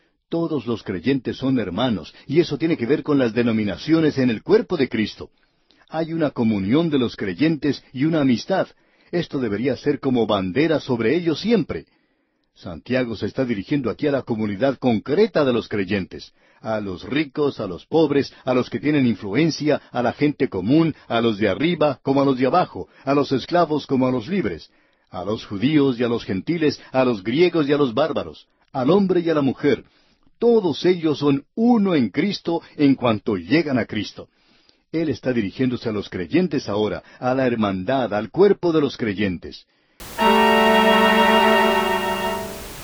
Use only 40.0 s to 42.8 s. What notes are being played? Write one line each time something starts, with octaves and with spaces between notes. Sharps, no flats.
G3 A3 F#4 E5 A#5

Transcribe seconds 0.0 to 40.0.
Todos los creyentes son hermanos, y eso tiene que ver con las denominaciones en el cuerpo de Cristo hay una comunión de los creyentes y una amistad. Esto debería ser como bandera sobre ellos siempre. Santiago se está dirigiendo aquí a la comunidad concreta de los creyentes, a los ricos, a los pobres, a los que tienen influencia, a la gente común, a los de arriba como a los de abajo, a los esclavos como a los libres, a los judíos y a los gentiles, a los griegos y a los bárbaros, al hombre y a la mujer. Todos ellos son uno en Cristo en cuanto llegan a Cristo. Él está dirigiéndose a los creyentes ahora, a la hermandad, al cuerpo de los creyentes.